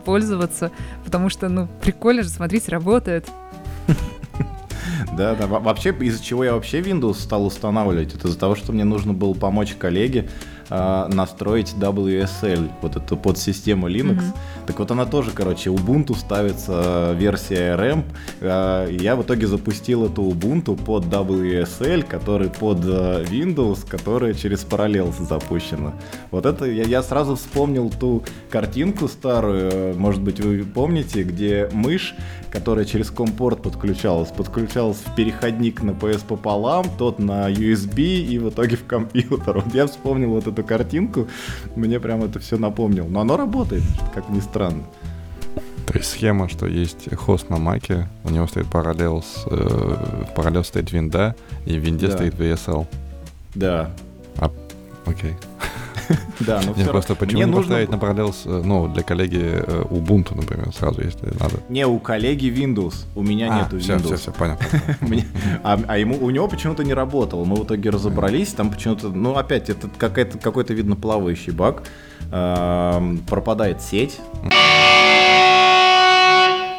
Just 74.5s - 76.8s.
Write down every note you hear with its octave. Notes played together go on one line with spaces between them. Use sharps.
F#4 D5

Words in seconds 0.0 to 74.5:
пользоваться, потому что, ну, прикольно же, смотрите, работает. Да, да. Вообще, из-за чего я вообще Windows стал устанавливать, это из-за того, что мне нужно было помочь коллеге э, настроить WSL, вот эту подсистему Linux. Mm-hmm. Так вот она тоже, короче, Ubuntu ставится версия RM. Э, я в итоге запустил эту Ubuntu под WSL, который под э, Windows, которая через Parallels запущена. Вот это я, я сразу вспомнил ту картинку старую, может быть, вы помните, где мышь, которая через компорт подключалась, подключалась в переходник на PS пополам, тот на USB и в итоге в компьютер. Вот я вспомнил вот эту картинку, мне прям это все напомнил. Но оно работает, как ни странно. То есть схема, что есть хост на маке, у него стоит Parallels, э, Parallels стоит винда, и в винде да. стоит VSL. Да. А, окей. Да, но все просто почему не поставить на Parallels, э, ну, для коллеги э, Ubuntu, например, сразу, если надо. Не, у коллеги Windows, у меня а, нету Windows. Все, все, понятно. а, а ему, у него почему-то не работало. Мы в итоге разобрались, там почему-то, ну, опять, это какой-то, видно, плавающий баг пропадает сеть mm-hmm.